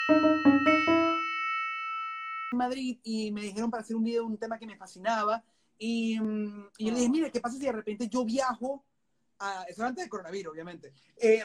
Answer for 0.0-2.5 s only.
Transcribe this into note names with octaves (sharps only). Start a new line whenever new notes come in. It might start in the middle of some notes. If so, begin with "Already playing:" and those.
Already playing: E6 A#6 E7
D#4
D#4
C#4
D#4 E6 A#6 C#7 E7
E4